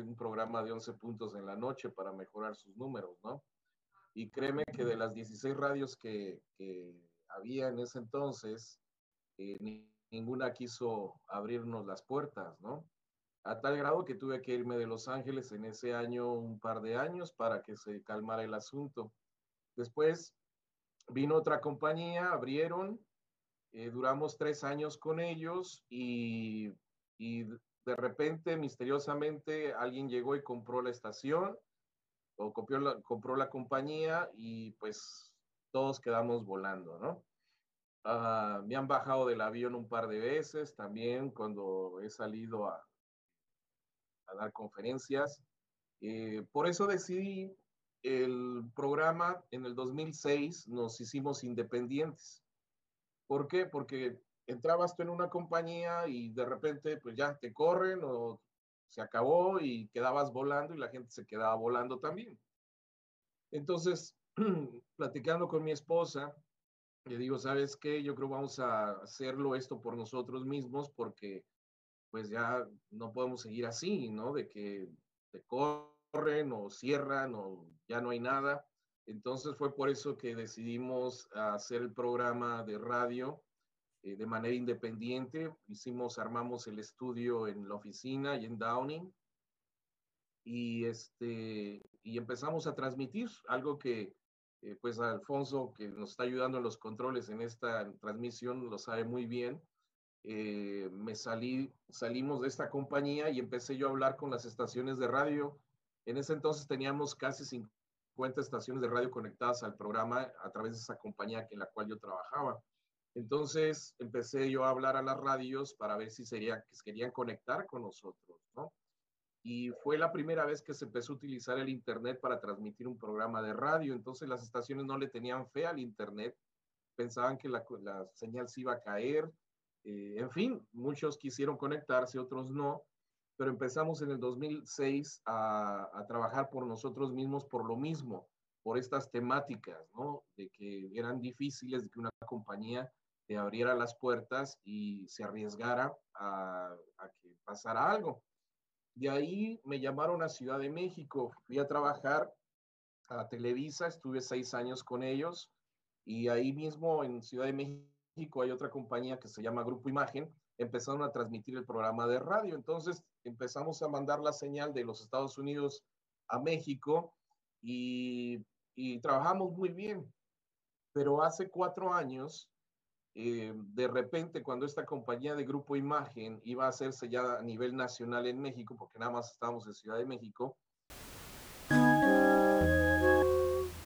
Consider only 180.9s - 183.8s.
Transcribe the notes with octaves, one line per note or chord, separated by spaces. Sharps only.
D3 B3 D#4 G#5
G3 C#4 C5
E2
F#4 C5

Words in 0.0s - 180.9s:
un programa de 11 puntos en la noche para mejorar sus números, ¿no? Y créeme que de las 16 radios que, que había en ese entonces, eh, ninguna quiso abrirnos las puertas, ¿no? A tal grado que tuve que irme de Los Ángeles en ese año un par de años para que se calmara el asunto. Después vino otra compañía, abrieron, eh, duramos tres años con ellos y, de repente, misteriosamente, alguien llegó y compró la estación o compró la, compró la compañía y pues todos quedamos volando, ¿no? Uh, me han bajado del avión un par de veces también cuando he salido a, a dar conferencias. Eh, por eso decidí el programa en el 2006, nos hicimos independientes. ¿Por qué? Porque entrabas tú en una compañía y de repente pues ya te corren o se acabó y quedabas volando y la gente se quedaba volando también. Entonces, platicando con mi esposa, le digo, ¿sabes qué? Yo creo vamos a hacerlo esto por nosotros mismos porque pues ya no podemos seguir así, ¿no? De que te corren o cierran o ya no hay nada. Entonces fue por eso que decidimos hacer el programa de radio eh, de manera independiente. Hicimos, armamos el estudio en la oficina y en Downing. Y, este, y empezamos a transmitir algo que, eh, pues Alfonso, que nos está ayudando en los controles en esta transmisión, lo sabe muy bien. Eh, me salí, salimos de esta compañía y empecé yo a hablar con las estaciones de radio. En ese entonces teníamos casi 50 estaciones de radio conectadas al programa a través de esa compañía en la cual yo trabajaba. Entonces empecé yo a hablar a las radios para ver si sería, que querían conectar con nosotros, ¿no? y fue la primera vez que se empezó a utilizar el Internet para transmitir un programa de radio. Entonces las estaciones no le tenían fe al Internet, pensaban que la, señal se iba a caer. Eh, en fin, muchos quisieron conectarse, otros no, pero empezamos en el 2006 a, a, trabajar por nosotros mismos por lo mismo, por estas temáticas, ¿no? De que eran difíciles, de que una compañía te abriera las puertas y se arriesgara a, a que pasara algo. De ahí me llamaron a Ciudad de México, fui a trabajar a Televisa, estuve seis años con ellos y ahí mismo en Ciudad de México hay otra compañía que se llama Grupo Imagen, empezaron a transmitir el programa de radio, entonces empezamos a mandar la señal de los Estados Unidos a México y, trabajamos muy bien, pero hace cuatro años eh, de repente cuando esta compañía de Grupo Imagen iba a hacerse ya a nivel nacional en México, porque nada más estábamos en Ciudad de México,